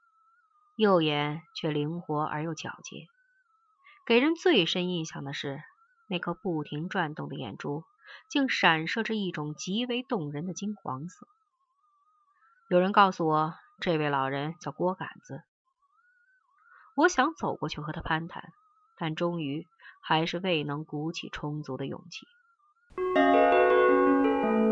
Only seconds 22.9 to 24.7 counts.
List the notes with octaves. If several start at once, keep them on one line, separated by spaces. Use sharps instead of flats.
F#4
C#4 D#5 F5
A4 B4
F#4 B4
F#4 B4
C#4
C#4
A4
A3